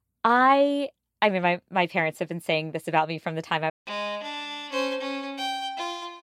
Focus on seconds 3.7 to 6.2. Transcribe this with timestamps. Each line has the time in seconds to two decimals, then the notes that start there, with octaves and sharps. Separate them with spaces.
3.86 G#3
4.22 D4
4.71 C#4 C5
5.00 C#4
5.37 G5
5.77 F4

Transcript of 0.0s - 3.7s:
i I mean, my, my parents have been saying this about me from the time I